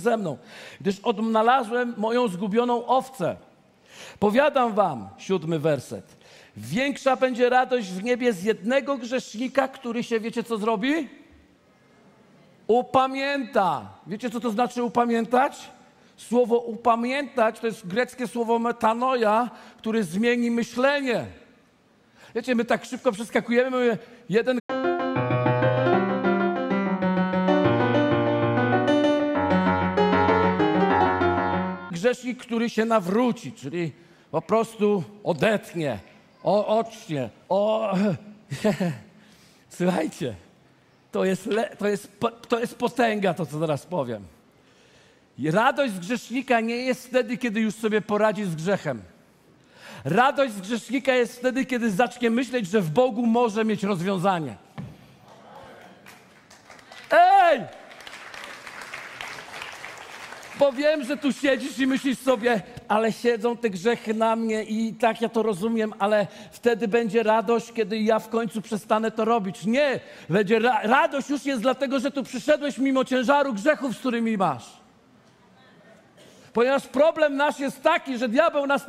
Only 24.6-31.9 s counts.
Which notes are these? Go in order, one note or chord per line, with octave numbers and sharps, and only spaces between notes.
C4
F4
C4
B2
B2
B2
B2 C5
C4
F4
G3 F#4
C4
G3 F4
F4
C4
G3
F#3
F#3
F#3
F#3
D4 F#4
A#2
B3
D4
A#2
D4
A#2
B3
D4 F#4
D4
D4
D4
F#2
F#3
F#2
F#3
F#3 G#4
F#2
F#2 A4
F#3
D#3 G#4
F#3
G4
F#2
F#4
F#2
F#2 F4
F#2
F#3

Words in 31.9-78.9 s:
grzesznik, który się nawróci, czyli po prostu odetnie, o, ocznie, o... Słuchajcie, to jest, le, to, jest, to jest potęga, to co zaraz powiem. Radość z grzesznika nie jest wtedy, kiedy już sobie poradzi z grzechem. Radość z grzesznika jest wtedy, kiedy zacznie myśleć, że w Bogu może mieć rozwiązanie. Ej! Bo wiem, że tu siedzisz i myślisz sobie, ale siedzą te grzechy na mnie i tak ja to rozumiem, ale wtedy będzie radość, kiedy ja w końcu przestanę to robić. Nie, będzie ra radość już jest dlatego, że tu przyszedłeś mimo ciężaru grzechów, z którymi masz. Ponieważ problem nasz jest taki, że diabeł nas